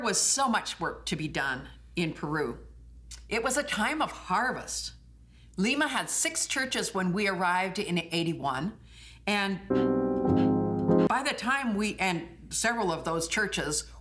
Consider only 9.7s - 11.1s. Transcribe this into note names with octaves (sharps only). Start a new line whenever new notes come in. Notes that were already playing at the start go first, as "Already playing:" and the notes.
Already playing: B1 B2 G3 C4
G#1 G#2 F3 G#3 C4
F3 G#3 C4 D#4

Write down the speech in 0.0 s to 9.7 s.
was so much work to be done in Peru. It was a time of harvest. Lima had six churches when we arrived in 81, and